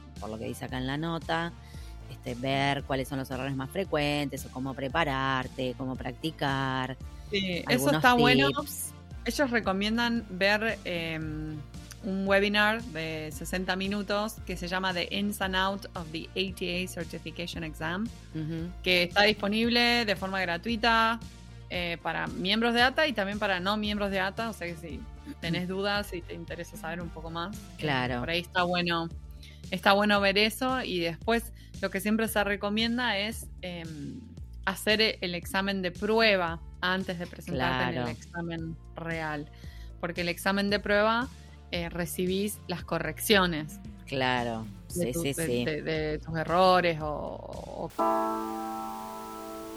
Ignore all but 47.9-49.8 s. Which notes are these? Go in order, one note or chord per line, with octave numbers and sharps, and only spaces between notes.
A3 E4 G4